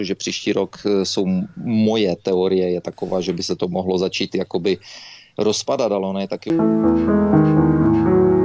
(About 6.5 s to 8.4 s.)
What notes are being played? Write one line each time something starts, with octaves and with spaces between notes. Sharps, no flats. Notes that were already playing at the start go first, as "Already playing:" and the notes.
Already playing: E3
A3
E2
G#3
D#3
E2
A2
F#3